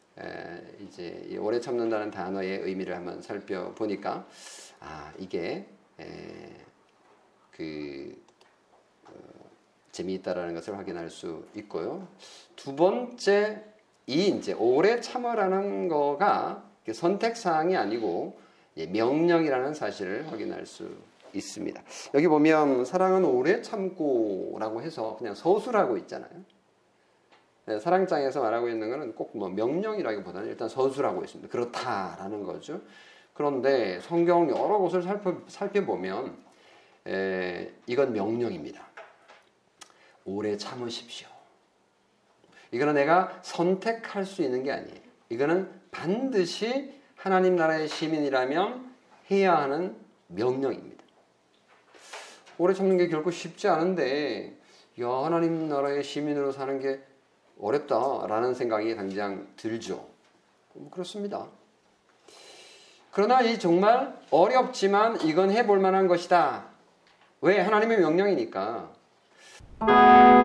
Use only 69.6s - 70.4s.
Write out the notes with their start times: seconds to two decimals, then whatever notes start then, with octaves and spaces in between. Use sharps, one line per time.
69.81 A3
69.88 B2 B3 G#4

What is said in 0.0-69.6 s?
에, 이제 오래 참는다는 단어의 의미를 한번 살펴보니까 아 이게 에, 그 어, 재미있다라는 것을 확인할 수 있고요. 두 번째 이 이제 오래 참으라는 거가 선택 사항이 아니고 명령이라는 사실을 확인할 수 있습니다. 여기 보면 사랑은 오래 참고라고 해서 그냥 서술하고 있잖아요. 네, 사랑장에서 말하고 있는 것은 꼭 뭐 명령이라기보다는 일단 서술하고 있습니다. 그렇다라는 거죠. 그런데 성경 여러 곳을 살펴, 살펴보면 에, 이건 명령입니다. 오래 참으십시오. 이거는 내가 선택할 수 있는 게 아니에요. 이거는 반드시 하나님 나라의 시민이라면 해야 하는 명령입니다. 오래 참는 게 결코 쉽지 않은데, 야, 하나님 나라의 시민으로 사는 게 어렵다라는 생각이 당장 들죠. 뭐 그렇습니다. 그러나 이 정말 어렵지만 이건 해볼 만한 것이다. 왜? 하나님의 명령이니까.